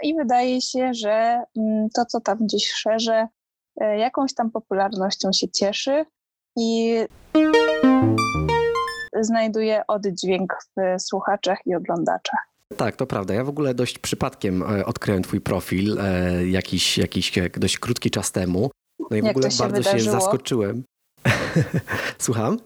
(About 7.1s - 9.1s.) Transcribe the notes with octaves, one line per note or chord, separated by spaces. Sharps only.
D#4
A#4
D#5
C4
A2
D6
D#2
A#4
C6
A6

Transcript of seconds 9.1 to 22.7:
znajduje oddźwięk w słuchaczach i oglądaczach. Tak, to prawda. Ja w ogóle dość przypadkiem e, odkryłem twój profil e, jakiś, jakiś dość krótki czas temu. No i w Jak ogóle się bardzo wydarzyło? się zaskoczyłem. Słucham?